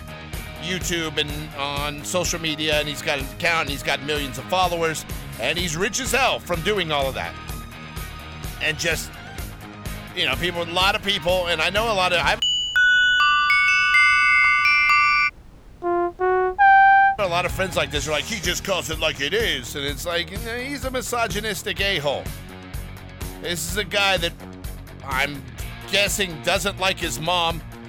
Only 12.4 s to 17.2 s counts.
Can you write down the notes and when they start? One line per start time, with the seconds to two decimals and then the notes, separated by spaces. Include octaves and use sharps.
12.42 F#7
12.76 F#6
13.20 D6
13.50 C#7
13.68 E7
13.94 C7
14.44 D6
14.65 D7
14.89 D6
15.84 F4
16.20 F#4
16.60 G5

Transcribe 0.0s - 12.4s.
YouTube and on social media, and he's got an account, and he's got millions of followers, and he's rich as hell from doing all of that. And just, you know, people, a lot of people, and I know a lot of, I have